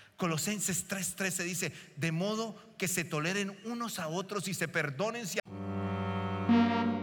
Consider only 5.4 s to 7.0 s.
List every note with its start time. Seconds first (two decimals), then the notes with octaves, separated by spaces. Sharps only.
5.50 G2 F#3
6.49 A#3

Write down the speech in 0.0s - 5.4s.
Colosenses 3:13 dice, de modo que se toleren unos a otros y se perdonen si